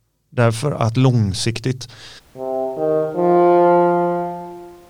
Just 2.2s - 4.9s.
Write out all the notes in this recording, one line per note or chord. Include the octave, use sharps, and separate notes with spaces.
C3
D#3
F3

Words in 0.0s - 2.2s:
Därför att långsiktigt